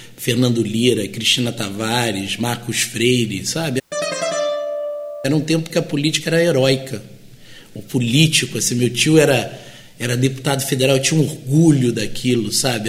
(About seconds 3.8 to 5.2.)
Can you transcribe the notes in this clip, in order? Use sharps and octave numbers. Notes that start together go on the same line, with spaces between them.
D5
D#5
C5
E5
D5